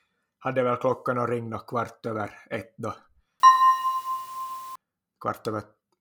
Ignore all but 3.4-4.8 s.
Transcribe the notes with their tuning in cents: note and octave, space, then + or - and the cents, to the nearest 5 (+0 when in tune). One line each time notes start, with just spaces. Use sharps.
C6 -5